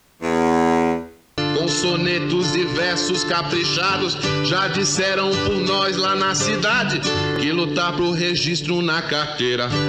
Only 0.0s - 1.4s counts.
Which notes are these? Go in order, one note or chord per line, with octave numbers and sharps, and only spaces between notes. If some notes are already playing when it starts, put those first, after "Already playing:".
E2